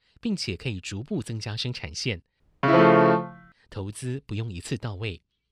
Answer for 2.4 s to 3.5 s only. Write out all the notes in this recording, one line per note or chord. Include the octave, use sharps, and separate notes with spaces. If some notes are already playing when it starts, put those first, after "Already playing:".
C#3 F3 A3 E4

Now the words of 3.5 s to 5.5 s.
投资不用一次到位，